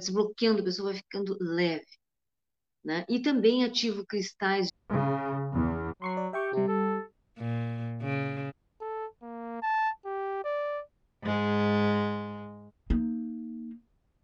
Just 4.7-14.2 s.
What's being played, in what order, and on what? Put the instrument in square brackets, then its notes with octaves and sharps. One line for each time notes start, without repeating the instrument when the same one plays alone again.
[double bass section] C#3
E2
[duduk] F#3 [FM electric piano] C6 C#6 C7
[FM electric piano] D5
[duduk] G4 [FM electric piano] E5 G5 C#6
[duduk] C3 [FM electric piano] G3 G4
[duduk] A4
[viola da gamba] A#2
C#3
[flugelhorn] A4
A#3
A5
G4
D5
[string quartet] G#2 G#3
[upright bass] A#3 D#4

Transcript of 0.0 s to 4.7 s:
desbloqueando, a pessoa vai ficando leve. Né? E também ativa cristais